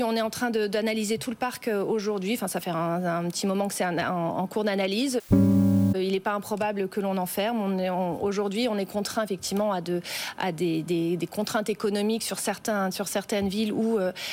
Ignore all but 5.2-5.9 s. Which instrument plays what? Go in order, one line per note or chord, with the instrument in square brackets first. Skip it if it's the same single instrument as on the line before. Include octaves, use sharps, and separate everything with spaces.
[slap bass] G#2 G3 C#4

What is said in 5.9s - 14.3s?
Il n'est pas improbable que l'on enferme. On aujourd'hui, on est contraint effectivement à, de, à des, des, contraintes économiques sur, certains, sur certaines villes où euh,